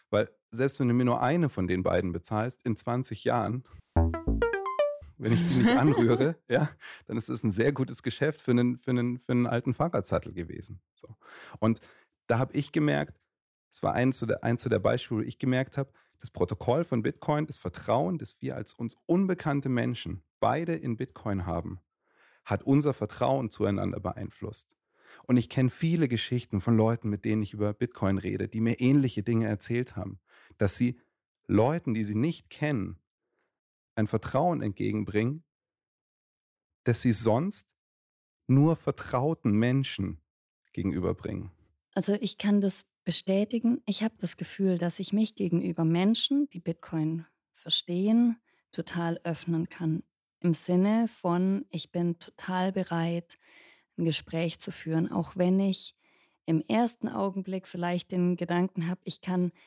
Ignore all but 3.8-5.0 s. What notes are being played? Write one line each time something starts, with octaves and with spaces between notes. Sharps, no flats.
E2
E4
A1
A#4
G4
C6
D5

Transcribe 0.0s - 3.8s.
weil selbst wenn du mir nur eine von den beiden bezahlst, in 20 Jahren,